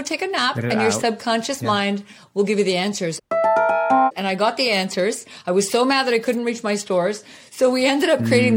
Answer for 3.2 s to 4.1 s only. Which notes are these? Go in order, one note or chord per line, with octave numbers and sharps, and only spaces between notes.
E5
A5
A#4
G#5
C4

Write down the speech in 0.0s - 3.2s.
take a nap and your out. subconscious Yeah. mind will give you the answers.